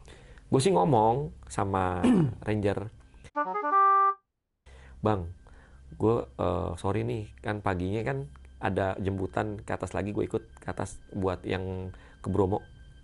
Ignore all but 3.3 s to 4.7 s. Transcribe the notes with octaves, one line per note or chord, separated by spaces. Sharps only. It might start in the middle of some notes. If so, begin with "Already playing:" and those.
D4
F#3
G#4
D4
G4